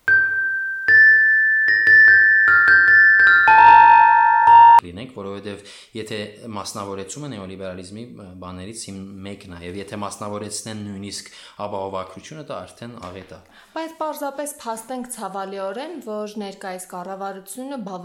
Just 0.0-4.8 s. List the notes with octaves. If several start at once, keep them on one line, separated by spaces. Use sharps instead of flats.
G6
A6
A#6
A6
G6
F6
G6
A6
G6
F6
A5
A#5
A5
A#5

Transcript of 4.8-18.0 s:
կլինենք որովհետև եթե մասնավորեցումը նեոլիբերալիզմի բաներից մեկն է եւ եթե մասնավորեցնեն նույնիսկ ապահովակրությունը դա արդեն աղետ է բայց պարզապես փաստենք ցավալիորեն որ ներկայիս կառավարությունը